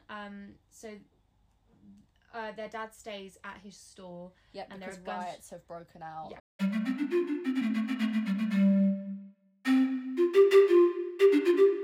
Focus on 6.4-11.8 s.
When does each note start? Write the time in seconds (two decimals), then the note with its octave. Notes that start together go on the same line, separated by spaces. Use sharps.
6.60 G3
6.72 A3
6.86 C4
6.98 D4
7.11 F4
7.27 D4
7.45 C4
7.55 C4
7.62 A3
7.74 A3
7.88 C4
7.99 A3
8.13 A3
8.26 G3
8.39 A3
8.51 G3
9.66 C4
10.17 F4
10.34 G4
10.51 G4
10.69 F4
11.20 G4
11.32 D4
11.45 F4
11.57 G4